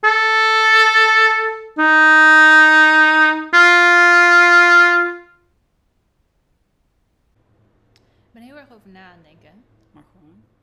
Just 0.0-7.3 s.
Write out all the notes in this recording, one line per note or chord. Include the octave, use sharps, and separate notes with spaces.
A4
D#4
F4